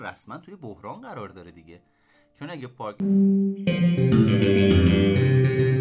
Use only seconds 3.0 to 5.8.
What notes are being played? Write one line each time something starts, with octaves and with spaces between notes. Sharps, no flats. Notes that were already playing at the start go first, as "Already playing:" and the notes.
Already playing: G3
F3
C3
A2
G2
G2
G2
F2
G2
C3
C3
C3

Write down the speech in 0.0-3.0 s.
رسما توی بحران قرار داره دیگه. چون اگه پاک